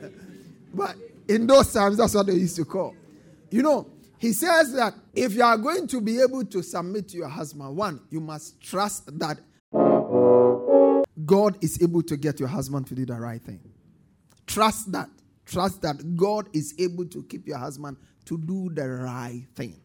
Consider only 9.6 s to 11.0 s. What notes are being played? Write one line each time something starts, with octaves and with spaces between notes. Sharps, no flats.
D2 C#3 F3 A3 D4 D#5
G2 B2 B4
C#4 G4 A4 A#4 C#5